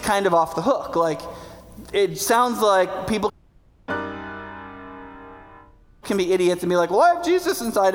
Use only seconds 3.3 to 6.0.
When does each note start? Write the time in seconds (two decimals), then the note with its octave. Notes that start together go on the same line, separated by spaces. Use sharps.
3.88 F#2 G3 D#4 A#4 D5 F#6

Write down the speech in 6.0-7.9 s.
can be idiots and be like, well, I have Jesus inside